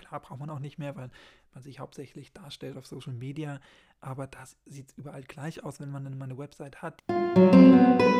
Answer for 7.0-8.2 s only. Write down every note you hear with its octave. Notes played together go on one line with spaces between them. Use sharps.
F4
F#3
C4
B3
B4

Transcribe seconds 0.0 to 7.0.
Klar, braucht man auch nicht mehr, weil man sich hauptsächlich darstellt auf Social Media. Aber das sieht überall gleich aus, wenn man dann mal eine Website hat.